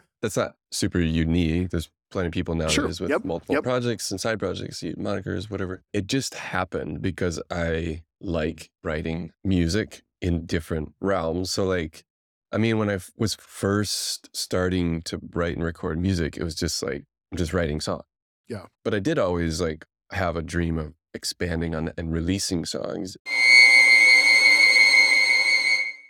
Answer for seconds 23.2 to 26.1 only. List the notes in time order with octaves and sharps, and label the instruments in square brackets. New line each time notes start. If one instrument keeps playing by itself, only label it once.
[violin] C7 C#7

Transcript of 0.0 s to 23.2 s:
that's not super unique. There's plenty of people nowadays with Yep. multiple Yep. projects and side projects, monikers, whatever. It just happened because I like writing music in different realms. So, like, I mean, when I f- was first starting to write and record music, it was just like, I'm just writing songs. Yeah. But I did always like have a dream of expanding on and releasing songs.